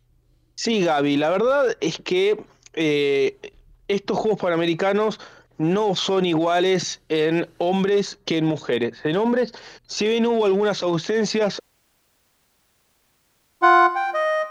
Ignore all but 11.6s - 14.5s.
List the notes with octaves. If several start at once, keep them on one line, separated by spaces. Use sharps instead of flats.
F4 F#5
G5
D#5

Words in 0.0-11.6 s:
Sí, Gaby, la verdad es que estos Juegos Panamericanos no son iguales en hombres que en mujeres. En hombres, si bien hubo algunas ausencias,